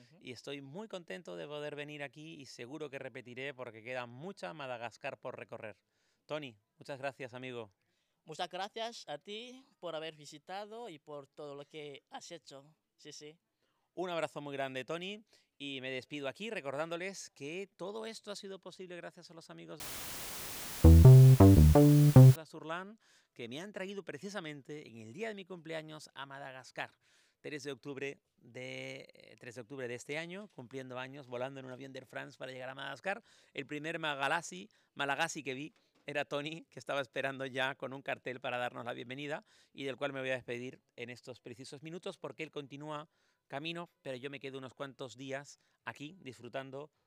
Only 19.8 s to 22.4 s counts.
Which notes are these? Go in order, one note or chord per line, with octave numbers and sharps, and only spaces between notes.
E2
C3
G2
D#1
D3
C3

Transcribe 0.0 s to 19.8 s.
Y estoy muy contento de poder venir aquí y seguro que repetiré porque queda mucha Madagascar por recorrer. Tony, muchas gracias, amigo. Muchas gracias a ti por haber visitado y por todo lo que has hecho. Sí, sí. Un abrazo muy grande, Tony. Y me despido aquí recordándoles que todo esto ha sido posible gracias a los amigos